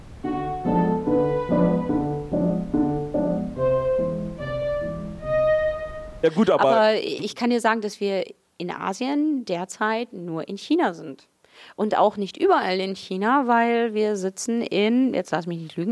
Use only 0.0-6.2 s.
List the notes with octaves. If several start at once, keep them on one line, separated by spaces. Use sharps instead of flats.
D3 F#4
F3 G#3 B3 D4 A4
D3 B4
F3 G#3 B3 D4
D3
F3 G#3 B3 D4
D3
F3 G#3 B3 D4
C3 C5
E3 G#3
C3 D5
E3 G#3
C3 D#5